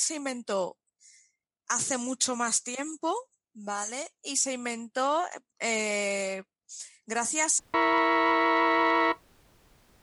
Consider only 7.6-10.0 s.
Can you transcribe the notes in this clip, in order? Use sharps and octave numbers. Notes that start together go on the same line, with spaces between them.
E4 A#4 B5 C#6